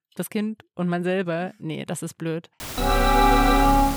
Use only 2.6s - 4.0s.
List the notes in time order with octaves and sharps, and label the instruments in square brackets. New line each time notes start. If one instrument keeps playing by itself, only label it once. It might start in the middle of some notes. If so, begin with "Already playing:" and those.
[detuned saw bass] D1 [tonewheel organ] B3 E6 [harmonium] C#4 [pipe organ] G4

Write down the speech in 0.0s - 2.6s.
Das Kind und man selber, nee, das ist blöd.